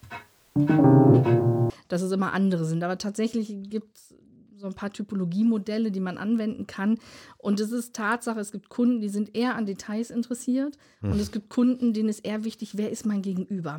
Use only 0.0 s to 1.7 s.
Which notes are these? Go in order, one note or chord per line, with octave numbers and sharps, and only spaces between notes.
D3
D#3
C#3
C3
A#2
B2
A#2
A#2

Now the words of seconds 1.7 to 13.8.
dass es immer andere sind. Aber tatsächlich gibt es so ein paar Typologiemodelle, die man anwenden kann. Und es ist Tatsache, es gibt Kunden, die sind eher an Details interessiert. Und es gibt Kunden, denen ist eher wichtig, wer ist mein Gegenüber?